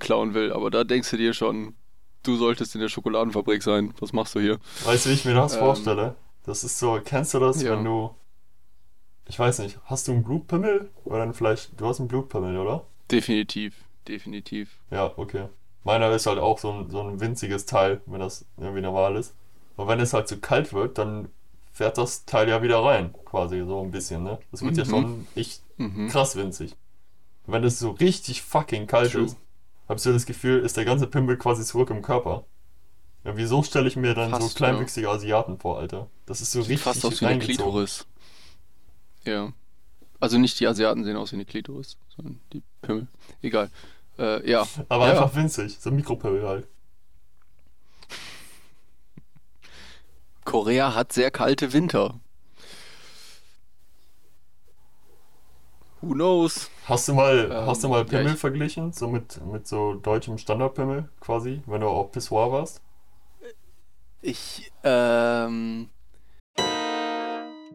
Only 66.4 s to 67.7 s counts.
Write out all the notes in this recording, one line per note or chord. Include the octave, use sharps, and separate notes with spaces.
A#3 D#4 F#4 A4 C5 B5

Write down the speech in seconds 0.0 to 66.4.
klauen will, aber da denkst du dir schon, du solltest in der Schokoladenfabrik sein. Was machst du hier? Weißt du, wie ich mir das Ähm. vorstelle? Das ist so, kennst du das, Ja. wenn du. Ich weiß nicht, hast du einen Blutpimmel? Oder dann vielleicht. Du hast einen Blutpimmel, oder? Definitiv. Definitiv. Ja, okay. Meiner ist halt auch so ein, so ein winziges Teil, wenn das irgendwie normal ist. Aber wenn es halt zu kalt wird, dann fährt das Teil ja wieder rein, quasi so ein bisschen, ne? Das wird ja Mhm. schon echt Mhm. krass winzig. Wenn es so richtig fucking kalt True. ist, ich so das Gefühl, ist der ganze Pimmel quasi zurück im Körper. Ja, wieso stelle ich mir dann so Fast, kleinwüchsige Asiaten vor, Alter? Das ist so Sieht richtig fast aus wie eine. Klitoris. Ja. Also nicht die Asiaten sehen aus wie eine Klitoris, sondern die Pimmel. Egal. Äh, ja. Aber Ja. einfach winzig, so ein Mikropimmel halt. Korea hat sehr kalte Winter. Who knows? Hast du mal, Ähm, hast du mal ja, Pimmel ich- verglichen? So mit, mit so deutschem Standardpimmel quasi, wenn du auf Pissoir warst? Ich, ähm,